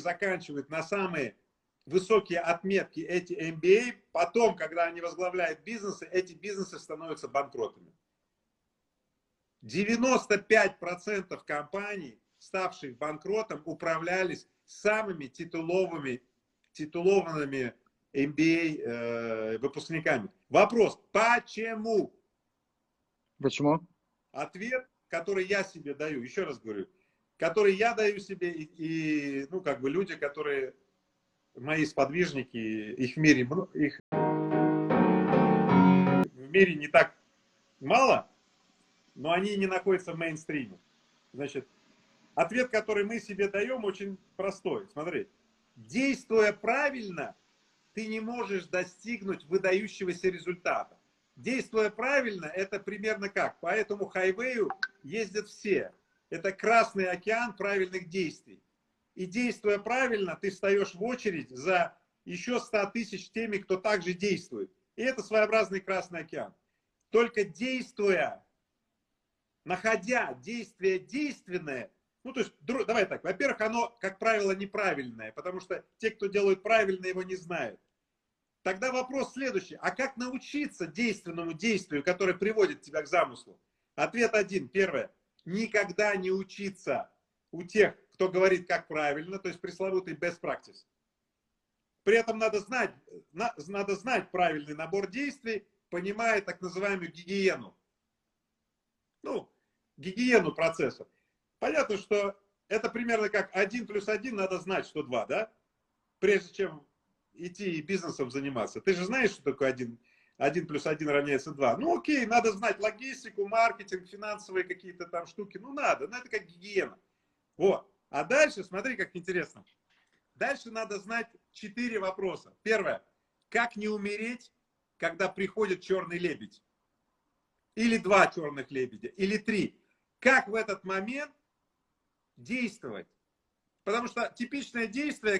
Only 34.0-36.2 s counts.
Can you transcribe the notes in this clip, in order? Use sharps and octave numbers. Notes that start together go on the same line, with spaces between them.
D#3 G#3 D#4 F#4
D#3 G#3 D#4 F#4
D#2 D#3 F#3 A3 C4
D#2 D#3 F#3 A3 C4
F#2 C#3 F#3
C#3 F#3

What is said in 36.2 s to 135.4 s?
в мире не так мало, но они не находятся в мейнстриме. Значит, ответ, который мы себе даем, очень простой. Смотри, действуя правильно, ты не можешь достигнуть выдающегося результата. Действуя правильно, это примерно как? По этому хайвею ездят все. Это Красный океан правильных действий. И действуя правильно, ты встаешь в очередь за еще 100 тысяч теми, кто также действует. И это своеобразный Красный океан. Только действуя, находя действие действенное, ну, то есть, давай так, во-первых, оно, как правило, неправильное, потому что те, кто делают правильно, его не знают. Тогда вопрос следующий. А как научиться действенному действию, которое приводит тебя к замыслу? Ответ один. Первое. Никогда не учиться у тех, кто говорит, как правильно, то есть пресловутый best practice. При этом надо знать, надо знать правильный набор действий, понимая так называемую гигиену. Ну, гигиену процесса. Понятно, что это примерно как 1 плюс 1 надо знать, что 2, да? Прежде чем идти бизнесом заниматься. Ты же знаешь, что такое 1, 1 плюс 1 равняется 2. Ну окей, надо знать логистику, маркетинг, финансовые какие-то там штуки. Ну надо, ну это как гигиена. Вот. А дальше, смотри, как интересно. Дальше надо знать четыре вопроса. Первое. Как не умереть, когда приходит черный лебедь? Или два черных лебедя? Или три? Как в этот момент действовать? Потому что типичное действие,